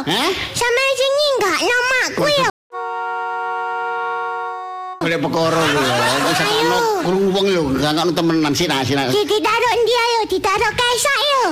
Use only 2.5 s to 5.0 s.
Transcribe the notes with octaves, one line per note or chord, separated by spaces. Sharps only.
F#4 A#4